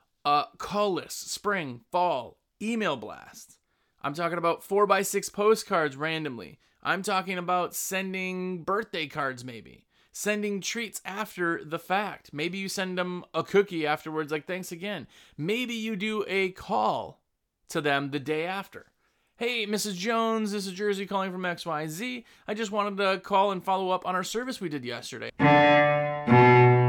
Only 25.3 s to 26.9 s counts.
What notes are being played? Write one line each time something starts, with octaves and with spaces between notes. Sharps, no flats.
D3
B2